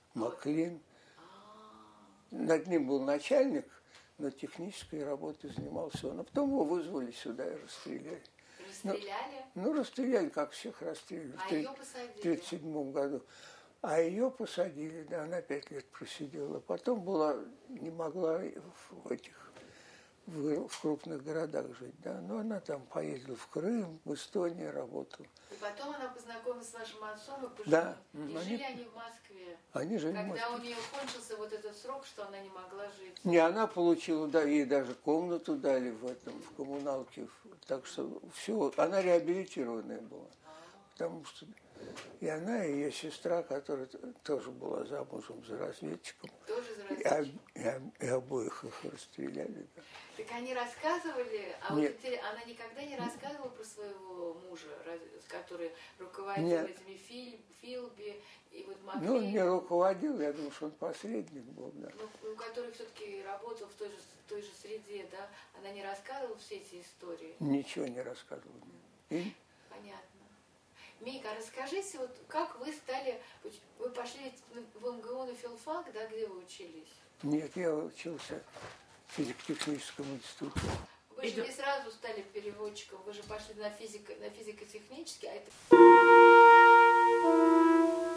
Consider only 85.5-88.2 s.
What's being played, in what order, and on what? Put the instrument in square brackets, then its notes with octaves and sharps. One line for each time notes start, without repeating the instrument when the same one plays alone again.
[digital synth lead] F4 [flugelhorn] A#4
[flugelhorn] E4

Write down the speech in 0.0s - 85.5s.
Маклин. Над ним был начальник, но технической работой занимался он. А потом его вызвали сюда и расстреляли. Расстреляли? Ну, ну расстреляли, как всех расстреляли. А в ее посадили? В 1937 году. А ее посадили, да, она пять лет просидела. Потом была, не могла в этих в, в крупных городах жить, да. Но она там поездила в Крым, в Эстонию работала. И потом она познакомилась с вашим отцом и пожили. Да. И Они- жили они в Москве. Они жили в Когда Москве. у нее кончился вот этот срок, что она не могла жить. Не, она получила, да, ей даже комнату дали в этом, в коммуналке. Так что все, она реабилитированная была. Потому что и она, и ее сестра, которая тоже была замужем за разведчиком, Тоже и, заразительно. об- и об- и обоих их расстреляли. да. Так они рассказывали, а Нет. вот она никогда не рассказывала про своего мужа, который руководил Нет. этими филь, Филби и вот Макли, Ну, он не руководил, я думаю, что он посредник был, да. ну, который все-таки работал в той же, той же среде, да? Она не рассказывала все эти истории. Ничего не рассказывал. И Понятно. Мика, расскажите, вот как вы стали, вы пошли в МГУ на филфак, да, где вы учились? нет, я учился в физико-техническом институте. Вы же не сразу стали переводчиком, вы же пошли на, физико, на физико-технический, а это